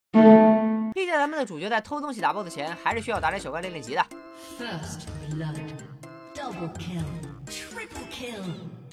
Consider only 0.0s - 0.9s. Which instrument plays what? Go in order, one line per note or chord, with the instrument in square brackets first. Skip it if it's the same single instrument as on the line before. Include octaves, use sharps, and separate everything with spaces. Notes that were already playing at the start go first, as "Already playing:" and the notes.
[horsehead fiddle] A3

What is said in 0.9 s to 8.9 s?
毕竟咱们的主角在偷东西打 BOSS 前，还是需要打点小怪练练级的。First blood. Double kill. Triple kill.